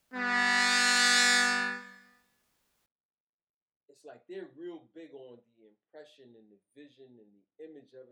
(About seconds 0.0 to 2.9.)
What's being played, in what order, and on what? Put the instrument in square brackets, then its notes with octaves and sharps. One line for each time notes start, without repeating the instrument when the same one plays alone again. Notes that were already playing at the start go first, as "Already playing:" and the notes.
[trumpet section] G3 B3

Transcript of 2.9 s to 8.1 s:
it's like they're real big on the impression and the vision and the image of